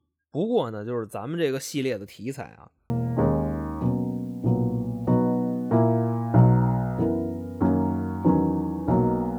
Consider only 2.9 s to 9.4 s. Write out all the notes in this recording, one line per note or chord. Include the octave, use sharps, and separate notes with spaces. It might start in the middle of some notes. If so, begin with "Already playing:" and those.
Already playing: E1 A#3
D#2 D#3 G#3 C#4
B2 F#3 A#3 C#4
B1 A#2 F#3 B3 F#4
B2 F#3 B3 D#4 F#4
A#2 A#3 E4
B1 B2 F#3
F#2 E3 B3 E4 A#4
F#2 D#3 F#3 A#3 C#4
E2 D#3 F#3 C#4
B1 B2 F#3 A#3